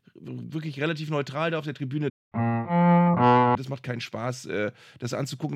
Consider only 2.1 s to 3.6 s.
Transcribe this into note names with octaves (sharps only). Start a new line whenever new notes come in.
A#2
F3
B2